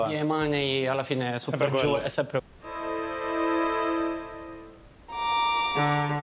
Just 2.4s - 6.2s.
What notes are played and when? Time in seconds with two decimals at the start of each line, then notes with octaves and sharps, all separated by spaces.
2.62 E4 A4 C5 D5 D#5
5.12 A#5 D6
5.76 D3